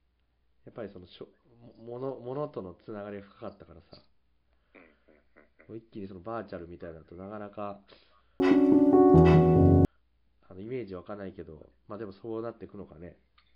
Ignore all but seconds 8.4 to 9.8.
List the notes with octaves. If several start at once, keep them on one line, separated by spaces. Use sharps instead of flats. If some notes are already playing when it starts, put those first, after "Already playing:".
Already playing: C#4 F#4
D4
D4
F#4
E2
E2
F#1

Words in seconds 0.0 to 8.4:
やっぱりそのしょ、もの、ものとのつながりが深かったからさ、もう一気にそのバーチャルみたいなのとなかなか、